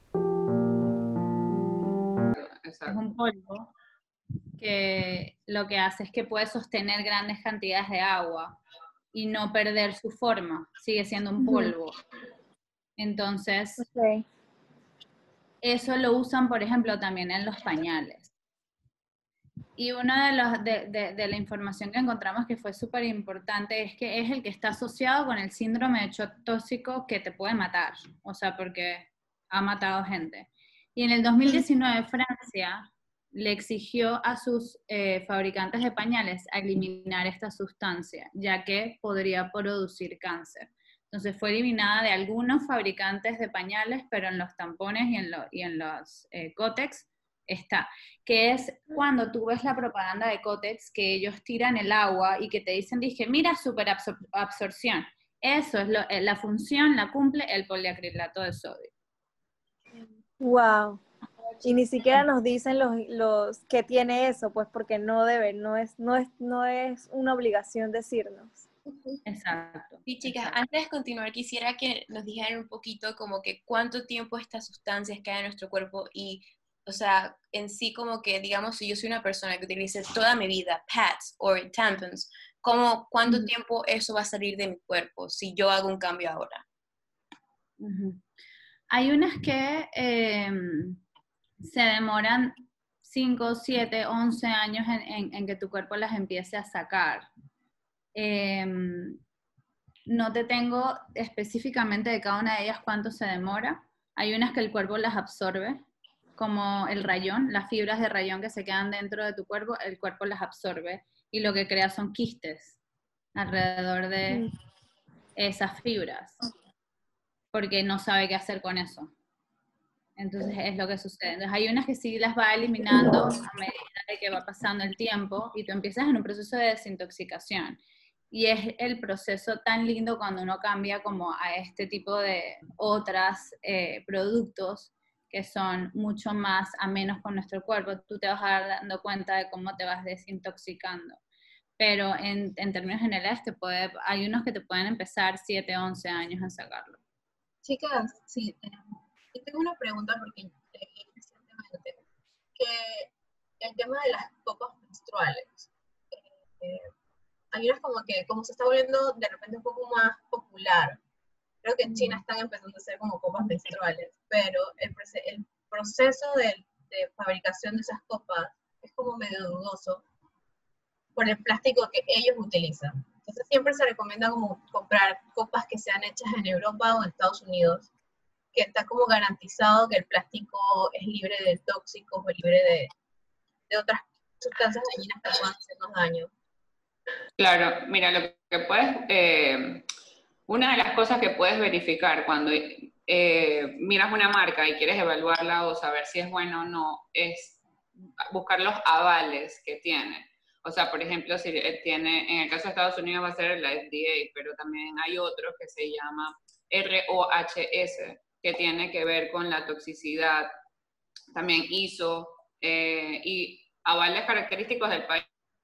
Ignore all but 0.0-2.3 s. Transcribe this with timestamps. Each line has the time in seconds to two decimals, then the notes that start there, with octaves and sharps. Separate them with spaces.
0.14 F3 G4
0.48 A#2
0.82 A#2
1.16 F3
1.50 G3
1.83 G3
2.17 A#2